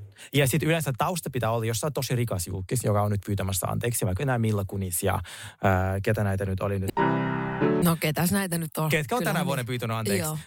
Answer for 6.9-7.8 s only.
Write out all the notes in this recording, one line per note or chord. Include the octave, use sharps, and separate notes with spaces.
C2 C3 E3 G3 A#5
D3 F#3 A3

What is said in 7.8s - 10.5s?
No ketäs näitä nyt on? Ketkä on tänä vuonna pyytänyt anteeksi, Joo.